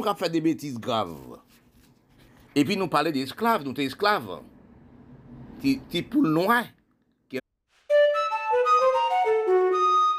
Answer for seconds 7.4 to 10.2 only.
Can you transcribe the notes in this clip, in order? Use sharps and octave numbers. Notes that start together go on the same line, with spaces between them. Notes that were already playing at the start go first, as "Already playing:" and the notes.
D5
E6
A5
B4
D#6
C5
A#5
F#5
A4
F#4
D#6